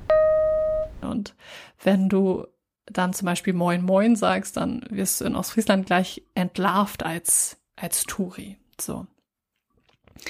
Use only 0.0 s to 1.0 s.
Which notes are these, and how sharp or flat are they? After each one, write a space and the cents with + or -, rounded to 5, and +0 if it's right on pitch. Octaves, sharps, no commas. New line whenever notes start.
D#5 +5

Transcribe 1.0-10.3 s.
Und wenn du dann zum Beispiel Moin Moin sagst, dann wirst du in Ostfriesland gleich entlarvt als, als Turi. So.